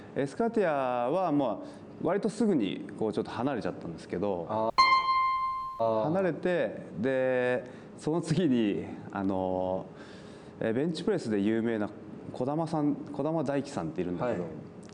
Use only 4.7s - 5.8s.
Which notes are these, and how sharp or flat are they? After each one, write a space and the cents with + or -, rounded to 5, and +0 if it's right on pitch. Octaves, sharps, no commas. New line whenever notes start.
C6 +5